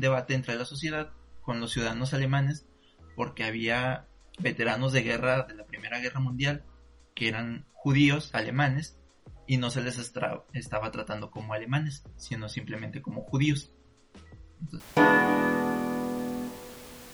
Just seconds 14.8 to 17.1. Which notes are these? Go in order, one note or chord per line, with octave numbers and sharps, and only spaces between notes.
E2 B2 G#3 A#3 B3 D4